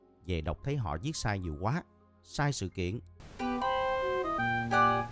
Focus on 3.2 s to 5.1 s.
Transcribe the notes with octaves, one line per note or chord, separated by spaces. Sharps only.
B3 G4 B4
C5 G5 B5
F#4
E4 D#5
A#2 G5
G4 D5 F#5 G#5